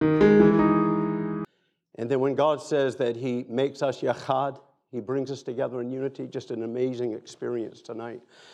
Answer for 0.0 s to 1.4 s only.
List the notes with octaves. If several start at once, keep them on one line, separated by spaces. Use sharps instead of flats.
D#3
G#3
E3
D#4